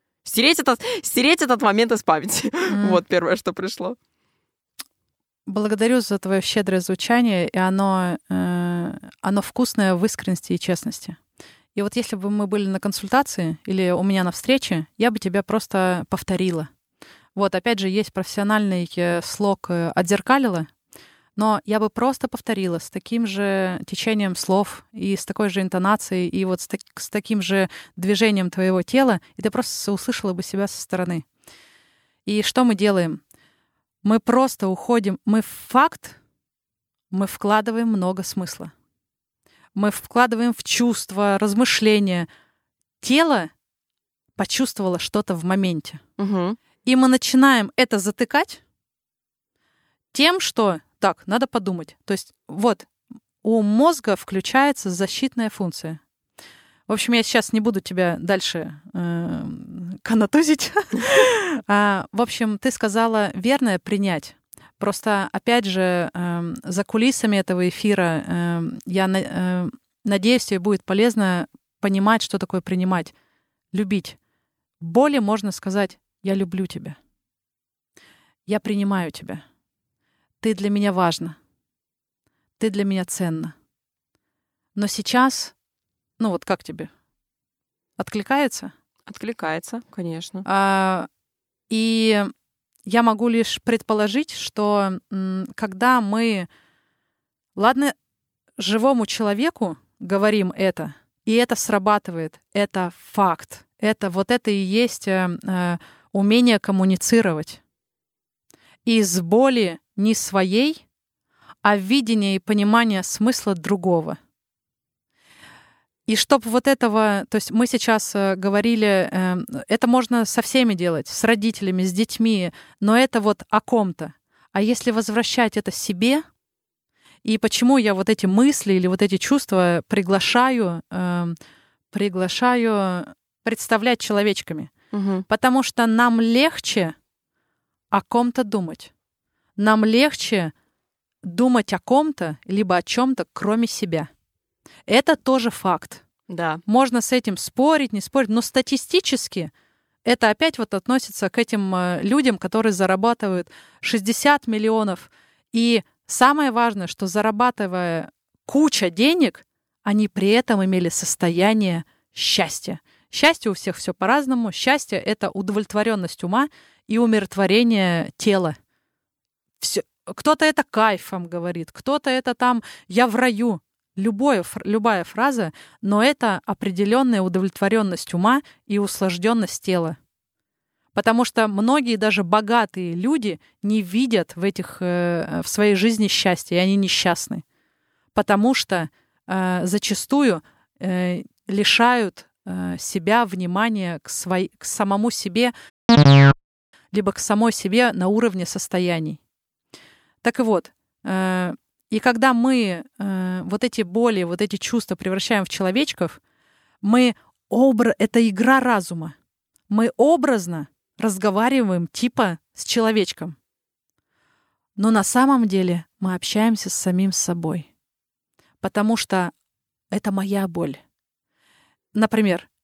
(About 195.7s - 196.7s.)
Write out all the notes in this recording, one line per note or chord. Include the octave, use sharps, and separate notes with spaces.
A#3
D3
C#3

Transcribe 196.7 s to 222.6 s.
либо к самой себе на уровне состояний. Так и вот, э, и когда мы э, вот эти боли, вот эти чувства превращаем в человечков, мы обра... это игра разума. Мы образно разговариваем типа с человечком. Но на самом деле мы общаемся с самим собой. Потому что это моя боль. Например,